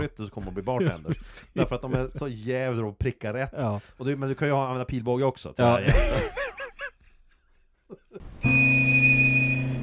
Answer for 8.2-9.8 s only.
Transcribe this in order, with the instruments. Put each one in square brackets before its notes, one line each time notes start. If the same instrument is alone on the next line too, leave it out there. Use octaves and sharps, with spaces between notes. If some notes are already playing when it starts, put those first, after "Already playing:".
[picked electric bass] C3 A#3 C4 [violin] D#7